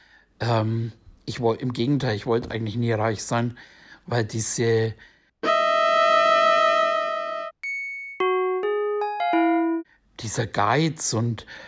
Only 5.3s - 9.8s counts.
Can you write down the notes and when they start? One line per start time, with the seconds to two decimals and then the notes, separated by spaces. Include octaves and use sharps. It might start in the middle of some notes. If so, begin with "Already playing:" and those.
5.44 D#5 E5
7.63 C#7
8.20 F#4
8.63 G#4
9.01 G#5
9.20 F5
9.33 E4